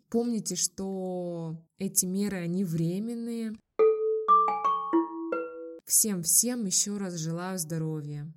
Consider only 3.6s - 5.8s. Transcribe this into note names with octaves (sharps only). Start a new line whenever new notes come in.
A4
D6
G#5
C#6
E4
B4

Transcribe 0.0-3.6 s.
Помните, что эти меры, они временные.